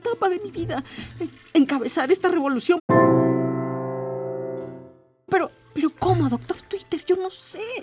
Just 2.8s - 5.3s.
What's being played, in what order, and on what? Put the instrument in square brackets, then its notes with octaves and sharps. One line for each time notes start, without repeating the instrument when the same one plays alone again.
[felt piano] B1 C3 E4 A4 C6 A6